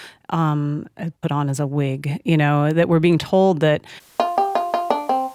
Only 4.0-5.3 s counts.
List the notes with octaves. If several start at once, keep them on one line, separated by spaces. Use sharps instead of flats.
F4
G4
F4
F4
D4
C4